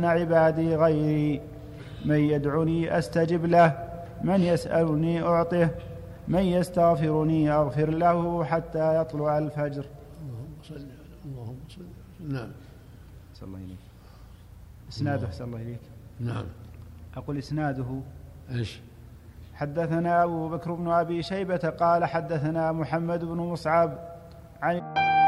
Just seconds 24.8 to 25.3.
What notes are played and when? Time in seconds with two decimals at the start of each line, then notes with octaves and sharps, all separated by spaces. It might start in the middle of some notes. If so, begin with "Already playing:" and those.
Already playing: D#3 A#3
24.96 G5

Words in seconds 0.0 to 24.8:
عبادي غيري. من يدعني أستجب له من يسألني أعطه من يستغفرني أغفر له حتى يطلع الفجر. اللهم صل على اللهم صل نعم. أحسن الله إليك إسناده. أحسن الله إليك نعم. أقول إسناده. إيش؟ حدثنا أبو بكر بن أبي شيبة قال حدثنا محمد بن مصعب عن